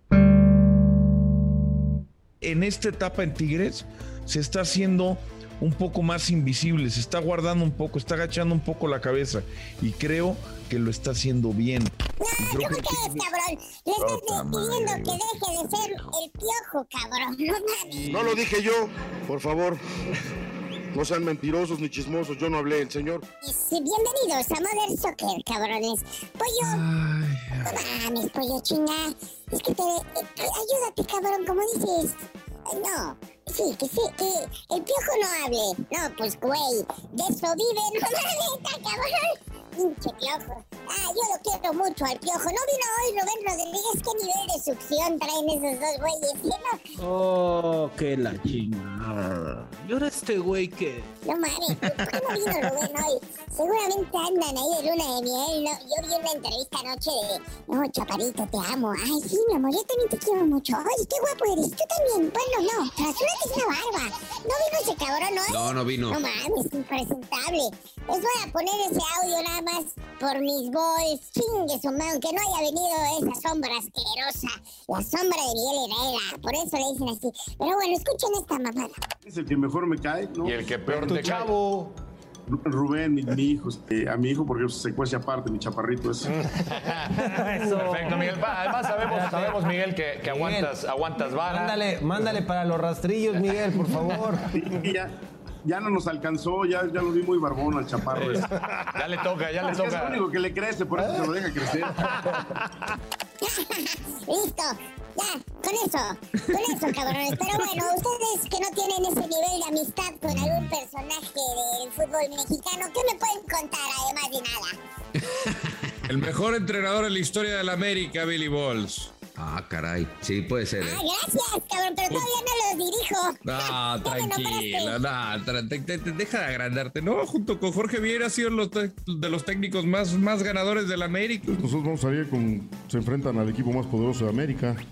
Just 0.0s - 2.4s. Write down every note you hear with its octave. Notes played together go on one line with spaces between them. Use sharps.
D2 G3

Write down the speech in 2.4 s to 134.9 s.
en esta etapa en Tigres se está haciendo un poco más invisible, se está guardando un poco, está agachando un poco la cabeza y creo que lo está haciendo bien. Y creo que- ¿Qué es, cabrón? Le estás pidiendo que deje de ser el piojo, cabrón. No mames. No lo dije yo, por favor. No sean mentirosos ni chismosos, yo no hablé, el señor. Sí, bienvenidos a Mother Soccer, cabrones. Pollo. No mames, pollo chinga. Es que te. eh, ayúdate, cabrón, como dices. No. Sí, que sí, que el piojo no hable. No, pues, güey, de eso vive, no mames, está cabrón. Pinche piojo. Ah, yo lo quiero mucho al piojo. No vino hoy Rubén Rodríguez. ¿Qué nivel de succión traen esos dos güeyes? ¿Sí, no? Oh, que la chingada. Y ahora este güey que. No mames, ¿por qué no vino Rubén hoy? Seguramente andan ahí de luna de miel. ¿no? Yo vi una entrevista anoche de. No, chaparito, te amo. Ay, sí, mi amor, yo también te quiero mucho. Oye, qué guapo eres. Tú también. Bueno, no, una barba. ¿No vino ese cabrón hoy? No, no vino. No mames, impresentable. Les voy a poner ese audio nada más por mis boys. Chingue su madre, aunque no haya venido esa sombra asquerosa. La sombra de Miguel Herrera. Por eso le dicen así. Pero bueno, escuchen esta mamada. Es el que mejor me cae, ¿no? Y el que peor te cae. Rubén, mi, mi hijo, este, a mi hijo, porque se cuece aparte, mi chaparrito es. Perfecto, Miguel. Además sabemos, sabemos Miguel, que, que aguantas, aguantas vara. Mándale, mándale para los rastrillos, Miguel, por favor. Y ya, ya no nos alcanzó, ya, ya lo vi muy barbón al chaparro. ese. Ya le toca, ya le Es que Es toca. lo único que le crece, por eso se lo deja crecer. Listo, ya, con eso, con eso, cabrones. Pero bueno, ustedes que no tienen ese nivel de amistad con algún personaje del fútbol mexicano, ¿qué me pueden contar además de nada? El mejor entrenador en la historia de la América, Billy Balls. Ah, caray. Sí, puede ser. ¿eh? Ah, gracias, cabrón, pero todavía no los dirijo. Me tranquila, no, tra- te- te- te- deja de agrandarte. No, junto con Jorge Viera ha sido los de los técnicos más, más ganadores de la América. Nosotros vamos a salir con. Se enfrentan al equipo más poderoso de América.